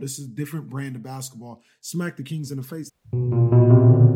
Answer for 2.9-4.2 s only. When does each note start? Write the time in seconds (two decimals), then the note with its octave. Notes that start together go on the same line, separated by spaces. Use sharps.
3.13 B2
3.32 A#2
3.52 B2
3.70 C3
3.90 D3